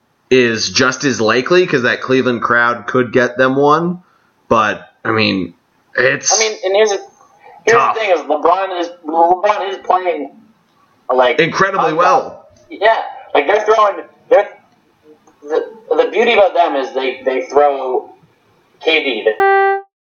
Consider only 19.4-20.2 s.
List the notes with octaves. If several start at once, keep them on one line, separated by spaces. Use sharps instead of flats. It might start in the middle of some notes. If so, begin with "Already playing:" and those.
Already playing: G4